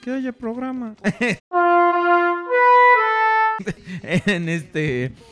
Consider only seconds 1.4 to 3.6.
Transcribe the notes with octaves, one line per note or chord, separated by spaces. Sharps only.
F4
F4
B4
A4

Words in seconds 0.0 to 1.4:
Que haya programa.